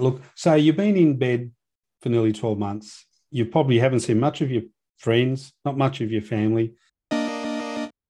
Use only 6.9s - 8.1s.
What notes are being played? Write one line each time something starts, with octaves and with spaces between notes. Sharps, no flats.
A#3 D4 D#5